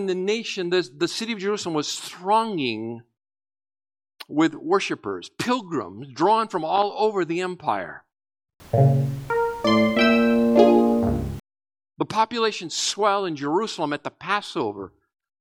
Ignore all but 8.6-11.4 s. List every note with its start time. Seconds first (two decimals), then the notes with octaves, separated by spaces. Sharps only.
8.73 A#2 C#3
9.30 A#4
9.64 A2 D5 C6
9.97 A#2 E5 G5 E6
10.56 D4 F4 G#4
11.03 C#2 G2